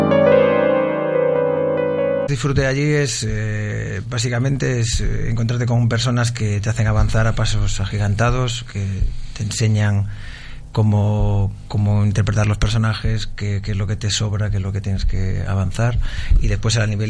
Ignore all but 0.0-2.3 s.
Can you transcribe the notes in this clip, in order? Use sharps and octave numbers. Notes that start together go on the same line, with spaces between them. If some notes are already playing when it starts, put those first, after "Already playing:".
Already playing: F#2 D#3 G#3 C4 D5
C#5
B4
C5
B4
B4
B4
B4
C#5